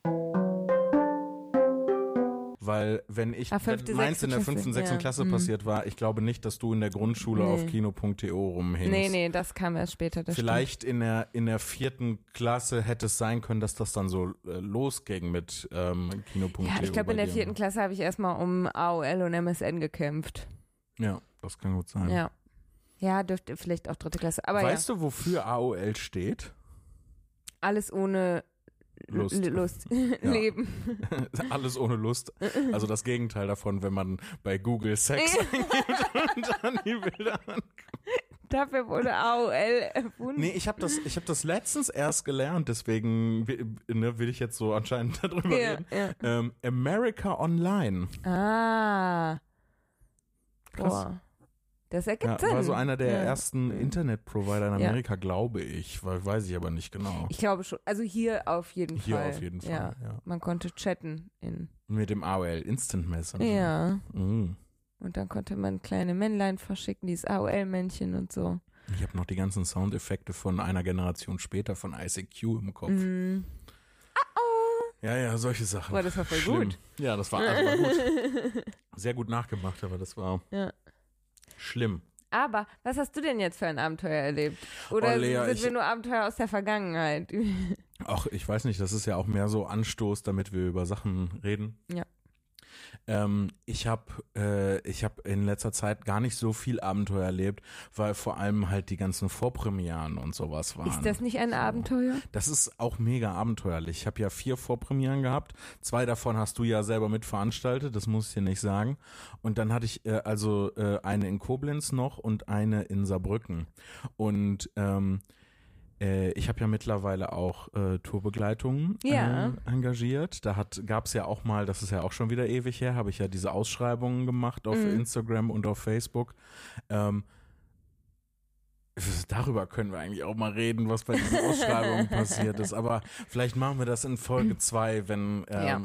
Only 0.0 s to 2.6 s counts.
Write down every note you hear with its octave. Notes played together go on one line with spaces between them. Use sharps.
E3
F#3
C5
D4
C4
G4
B3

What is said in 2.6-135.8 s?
Weil wenn ich, Ah, fünfte, wenn meins in der fünften, sechsten ja. Klasse Mhm. passiert war, ich glaube nicht, dass du in der Grundschule Nee. auf kino.to rumhängst. Nee, nee, das kam erst später. Vielleicht in der in der vierten Klasse hätte es sein können, dass das dann so äh, losging mit ähm, Kino.de. Ja, ich glaube, in der vierten Klasse habe ich erstmal um AOL und MSN gekämpft. Ja, das kann gut sein. Ja. Ja, dürfte vielleicht auch dritte Klasse. Aber weißt ja, du, wofür AOL steht? alles ohne Lust. L Lust. Leben. Alles ohne Lust. Also das Gegenteil davon, wenn man bei Google Sex eingibt und dann die Bilder an. Dafür wurde AOL erfunden. Nee, ich habe das, ich habe das letztens erst gelernt, deswegen ne, will ich jetzt so anscheinend darüber Ja, reden. ja. Ähm, America Online. Ah. Krass. Boah. Das ergibt Ja, Sinn. war so einer der ja. ersten Internetprovider in Ja. Amerika, glaube ich, weil weiß ich aber nicht genau. Ich glaube schon. Also hier auf jeden Hier Fall. auf jeden Fall, Ja. ja. Man konnte chatten in. Mit dem AOL Instant Messenger. Ja. Mhm. Und dann konnte man kleine Männlein verschicken, dieses AOL-Männchen und so. Ich habe noch die ganzen Soundeffekte von einer Generation später von ICQ im Kopf. Mhm. Ja, ja, solche Sachen. Boah, das war voll Schlimm. gut. Ja, das war, das war gut. Sehr gut nachgemacht, aber das war Ja. Schlimm. Aber was hast du denn jetzt für ein Abenteuer erlebt? Oder Oh, Lea, sind ich- wir nur Abenteuer aus der Vergangenheit? Ach, ich weiß nicht, das ist ja auch mehr so Anstoß, damit wir über Sachen reden. Ja. Ähm, ich habe äh, ich habe in letzter Zeit gar nicht so viel Abenteuer erlebt, weil vor allem halt die ganzen Vorpremieren und sowas waren. Ist das nicht ein Abenteuer? Das ist auch mega abenteuerlich. Ich habe ja vier Vorpremieren gehabt. Zwei davon hast du ja selber mit veranstaltet, das muss ich dir nicht sagen. Und dann hatte ich äh, also äh, eine in Koblenz noch und eine in Saarbrücken. Und ähm, äh, ich habe ja mittlerweile auch äh, Tourbegleitungen Ja. äh, engagiert. Da hat gab's ja auch mal, das ist ja auch schon wieder ewig her, habe ich ja diese Ausschreibungen gemacht auf Mhm. Instagram und auf Facebook. Ähm, Darüber können wir eigentlich auch mal reden, was bei diesen Ausschreibungen passiert ist. Aber vielleicht machen wir das in Folge zwei, wenn, ähm, Ja.